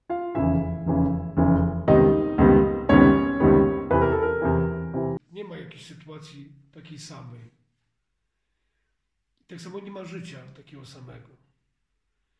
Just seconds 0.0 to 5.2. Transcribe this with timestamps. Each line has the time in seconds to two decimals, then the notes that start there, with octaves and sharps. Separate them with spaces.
0.10 F4 F5
0.35 F1 E2 C#3 E3 E4 E5
0.86 F1 E2 C#3 E3
1.37 F1 E2 C#3 E3
1.88 C#2 C3 D#3 G3 B3 D#4 D#5
2.38 C#2 C3 D#3 G3 B3
2.89 C#2 C3 D#3 G3 B3 C#4 C#5
3.40 C#2 C3 D#3 G3 B3
3.91 E2 C3 E3 B4
4.02 A#4
4.12 A4
4.22 A#4
4.42 E2 C3 E3
4.94 C3 E3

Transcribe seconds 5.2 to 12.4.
Nie ma jakiejś sytuacji takiej samej. Tak samo nie ma życia takiego samego.